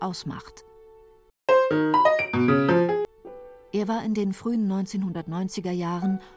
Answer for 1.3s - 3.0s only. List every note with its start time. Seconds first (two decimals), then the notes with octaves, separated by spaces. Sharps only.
1.49 C5
1.71 D#3
1.94 B5
2.05 D#5
2.19 D7
2.33 B2
2.48 C#3
2.69 F3
2.89 G#4